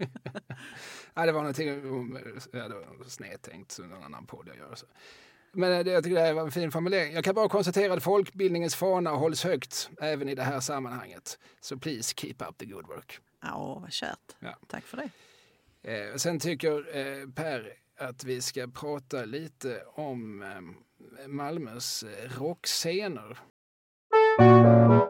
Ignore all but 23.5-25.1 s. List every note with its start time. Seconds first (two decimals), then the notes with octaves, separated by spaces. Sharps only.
24.13 A4
24.39 A#2 F#4 D5
24.63 F#2 D3 A#3
24.88 E2 G3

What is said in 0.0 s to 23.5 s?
ja, det var någonting, ja, det var snedtänkt, så någon annan podd jag gör så. Men det, jag tycker det här var en fin formulering. Jag kan bara konstatera att folkbildningens fana hålls högt även i det här sammanhanget. Så please keep up the good work. Ja, vad kärt. Ja. Tack för det. Eh, sen tycker eh, Per att vi ska prata lite om eh, Malmös eh, rockscener.